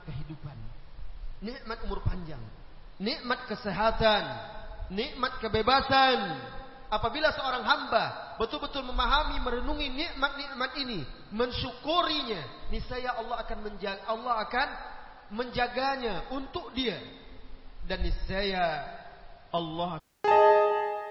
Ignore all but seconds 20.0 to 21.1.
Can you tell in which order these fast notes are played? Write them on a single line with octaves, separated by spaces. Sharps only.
G#4 A5 D#5